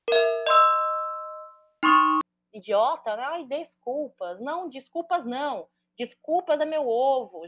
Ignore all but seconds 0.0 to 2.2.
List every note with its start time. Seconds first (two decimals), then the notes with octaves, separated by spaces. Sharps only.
0.08 A#4 E5
0.47 D#5 C6 E6
1.83 D#4 C6 C#6 D#6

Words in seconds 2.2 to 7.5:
idiota, né? Ai, desculpas. Não, desculpas não. Desculpas é meu ovo.